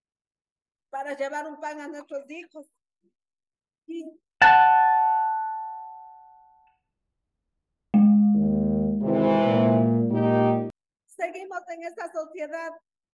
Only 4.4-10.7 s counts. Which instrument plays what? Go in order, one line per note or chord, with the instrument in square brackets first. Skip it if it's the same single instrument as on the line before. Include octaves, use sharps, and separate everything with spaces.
[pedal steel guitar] F#5 A5
[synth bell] G#3
[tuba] D#2
[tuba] G#1 [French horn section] C3 E3
[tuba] A#2
[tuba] A#2 [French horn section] D#4 G4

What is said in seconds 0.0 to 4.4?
para llevar un pan a nuestros hijos. Y